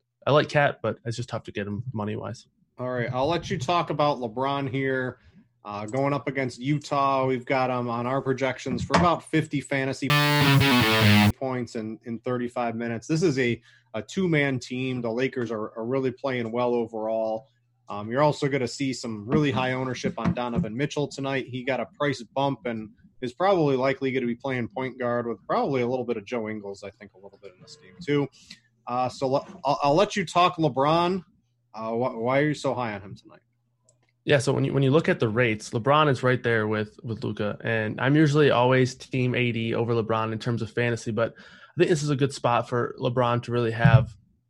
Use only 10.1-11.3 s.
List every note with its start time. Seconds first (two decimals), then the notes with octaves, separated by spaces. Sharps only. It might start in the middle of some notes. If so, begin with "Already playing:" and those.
Already playing: D3
10.41 C#3
10.60 C#3
10.71 B2
10.81 A2
11.01 G#2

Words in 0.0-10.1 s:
I like KAT, but it's just tough to get him money wise. All right, I'll let you talk about LeBron here. Uh, going up against Utah, we've got him on our projections for about 50 fantasy